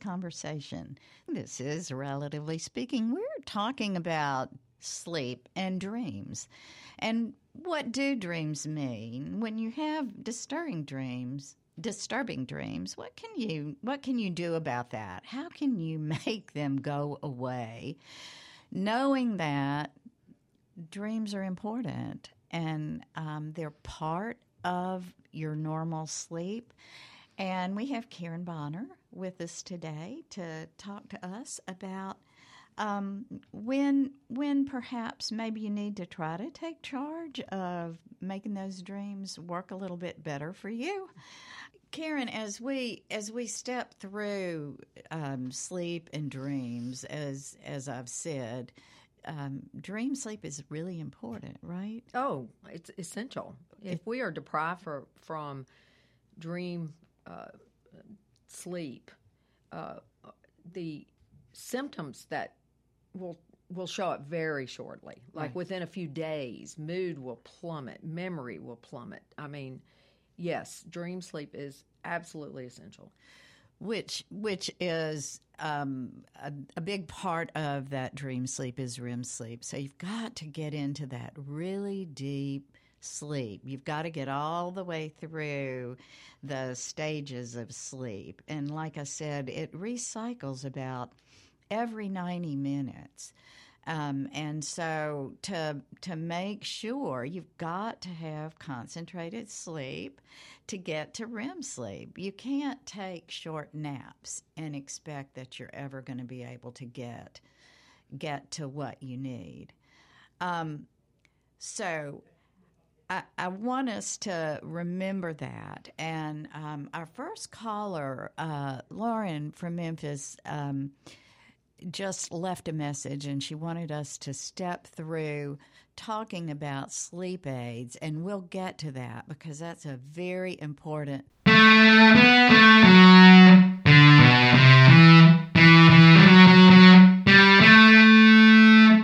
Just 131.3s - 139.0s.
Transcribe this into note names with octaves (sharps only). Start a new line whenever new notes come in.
A3
B3
A3
F#3
D3
B2
C3
E3
E3
E3
G3
F#3
F#3
F#3
G3
A3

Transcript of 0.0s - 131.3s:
conversation. This is Relatively Speaking. We're talking about sleep and dreams. And what do dreams mean? When you have disturbing dreams, disturbing dreams what can you what can you do about that? How can you make them go away? Knowing that dreams are important and um, they're part of your normal sleep. And we have karen bonner with us today to talk to us about um, when when perhaps maybe you need to try to take charge of making those dreams work a little bit better for you. Karen, as we as we step through um, sleep and dreams, as as I've said, um, dream sleep is really important, right? Oh, it's essential. If we are deprived for, from dream uh, sleep, uh, the symptoms that will will show up very shortly. Like Right. within a few days, mood will plummet, memory will plummet. I mean, yes, dream sleep is absolutely essential. which which is um, a, a big part of that dream sleep is REM sleep. So you've got to get into that really deep sleep. You've got to get all the way through the stages of sleep. And like I said, it recycles about every 90 minutes. Um, and so to to make sure you've got to have concentrated sleep to get to REM sleep. You can't take short naps and expect that you're ever going to be able to get get to what you need. Um, so I, I want us to remember that. And um, our first caller, uh, Lauren from Memphis, um, just left a message and she wanted us to step through talking about sleep aids. And we'll get to that because that's a very important